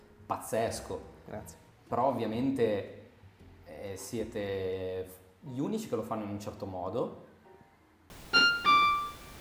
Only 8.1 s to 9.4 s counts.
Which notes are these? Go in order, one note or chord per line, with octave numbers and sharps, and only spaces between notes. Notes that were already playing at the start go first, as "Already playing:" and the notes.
F6
D6